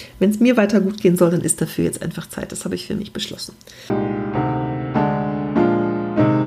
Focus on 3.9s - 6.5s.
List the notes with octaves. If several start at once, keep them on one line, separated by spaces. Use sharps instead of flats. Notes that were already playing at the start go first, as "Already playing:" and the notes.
Already playing: C2 A#2 G#3 D#4 G4
D2 C3 D#3
D2 D3 G#3 D4
A#2 F3 G#3 D4 F4
C3 D#3 G#3 D#4